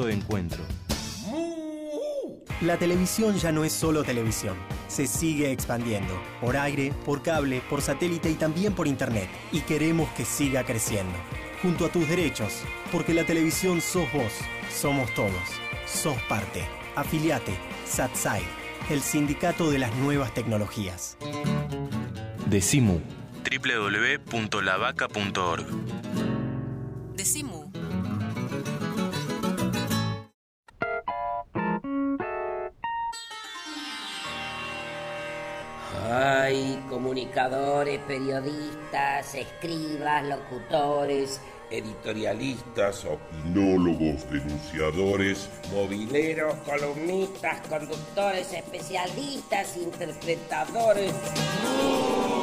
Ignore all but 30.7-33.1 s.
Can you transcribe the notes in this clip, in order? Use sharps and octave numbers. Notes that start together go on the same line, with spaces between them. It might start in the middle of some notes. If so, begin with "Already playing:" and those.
G#4 A#4 E5 F5 F6
D5 F5 G#5 B5
E3 F3 G#3 A#4 A5
C#4
F#4 G#4 A4 D#5 E5
A#5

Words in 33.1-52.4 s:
Hay comunicadores, periodistas, escribas, locutores, editorialistas, opinólogos, denunciadores, mobileros, columnistas, conductores, especialistas, interpretadores.